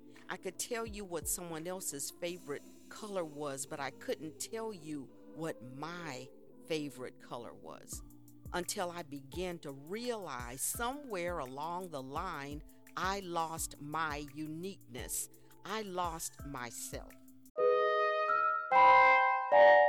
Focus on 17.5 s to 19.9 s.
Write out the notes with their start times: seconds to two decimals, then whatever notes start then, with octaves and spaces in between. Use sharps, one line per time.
17.58 G#4 B4 D#5
18.28 E6 F6
18.72 C5 G5 B5
19.52 D5 F#5 G#5 A#5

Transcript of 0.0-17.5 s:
I could tell you what someone else's favorite color was, but I couldn't tell you what my favorite color was until I began to realize somewhere along the line I lost my uniqueness. I lost myself.